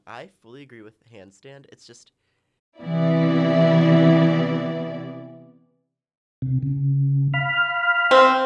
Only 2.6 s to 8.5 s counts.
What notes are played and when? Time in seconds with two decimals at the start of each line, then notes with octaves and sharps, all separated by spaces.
2.80 C3 E3 B3 E4 D5
6.42 C3
6.63 C#3
7.34 F5 B5 F6
8.11 C4